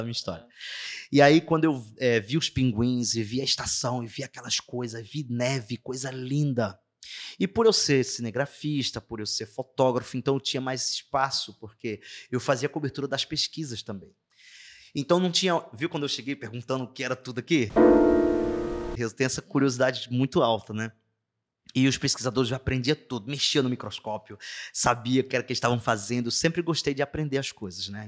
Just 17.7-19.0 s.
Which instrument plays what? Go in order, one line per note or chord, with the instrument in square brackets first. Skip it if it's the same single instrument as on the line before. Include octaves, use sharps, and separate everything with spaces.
[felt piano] A3 A#3 D4 D#4 F4 B4